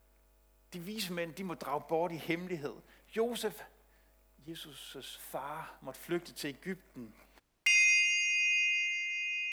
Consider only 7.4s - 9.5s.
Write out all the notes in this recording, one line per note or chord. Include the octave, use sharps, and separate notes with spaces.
C7 D#7 F7